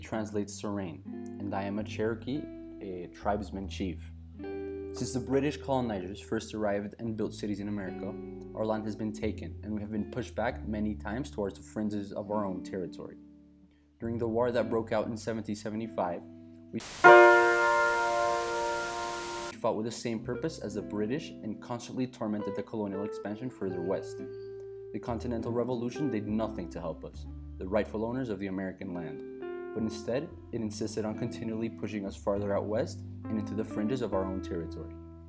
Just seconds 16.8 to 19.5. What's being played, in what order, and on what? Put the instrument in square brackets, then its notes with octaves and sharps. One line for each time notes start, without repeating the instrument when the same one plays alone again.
[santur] F4 A#4 C5 D5